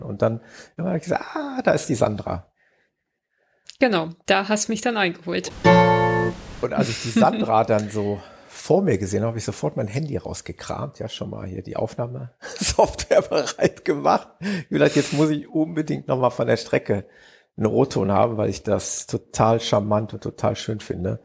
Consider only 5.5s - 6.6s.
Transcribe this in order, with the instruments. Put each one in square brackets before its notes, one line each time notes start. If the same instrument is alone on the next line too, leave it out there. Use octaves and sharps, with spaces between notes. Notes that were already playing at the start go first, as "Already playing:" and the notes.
[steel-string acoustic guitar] A#2 F3 A4 C#5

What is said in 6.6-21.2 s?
Und als ich die Sandra dann so vor mir gesehen habe, habe ich sofort mein Handy rausgekramt. Ja, schon mal hier die Aufnahmesoftware bereit gemacht. Ich gesagt, jetzt muss ich unbedingt nochmal von der Strecke einen Rotton haben, weil ich das total charmant und total schön finde.